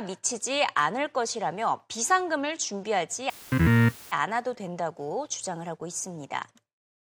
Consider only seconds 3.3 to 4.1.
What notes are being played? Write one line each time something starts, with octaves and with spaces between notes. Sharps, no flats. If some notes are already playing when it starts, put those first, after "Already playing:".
C3
E2
A#2